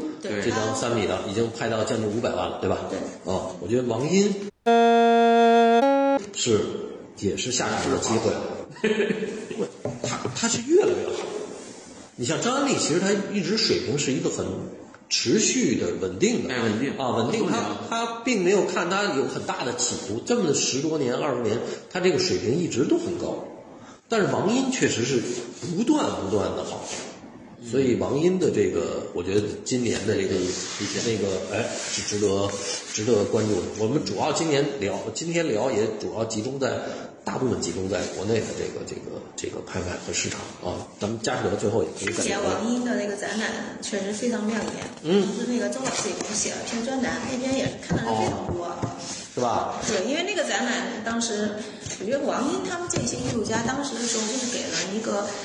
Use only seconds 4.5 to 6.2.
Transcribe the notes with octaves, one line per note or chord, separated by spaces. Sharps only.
A#3
C#4